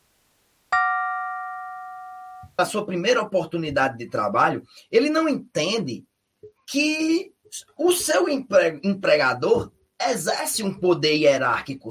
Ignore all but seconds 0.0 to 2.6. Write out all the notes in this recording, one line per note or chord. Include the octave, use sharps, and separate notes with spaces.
F#5 D6 F6 A#6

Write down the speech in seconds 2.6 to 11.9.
a sua primeira oportunidade de trabalho, ele não entende que o seu empregador exerce um poder hierárquico